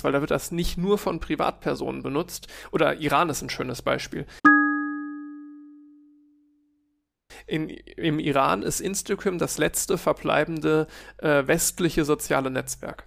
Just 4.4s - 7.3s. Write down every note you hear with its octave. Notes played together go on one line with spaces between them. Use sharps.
D4 D#6 G#6